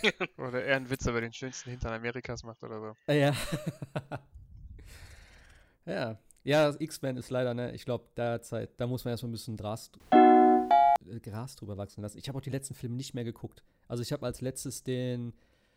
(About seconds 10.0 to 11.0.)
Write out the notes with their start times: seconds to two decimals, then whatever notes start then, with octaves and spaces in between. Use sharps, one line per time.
10.12 B3 D#4 F#4 D#5 F#5
10.71 F5 G#5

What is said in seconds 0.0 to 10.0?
oder er einen Witz über den schönsten Hintern Amerikas macht oder so. Ah, Ja. ja. Ja, X-Men ist leider, ne, ich glaube, derzeit, da muss man erstmal ein bisschen Gras,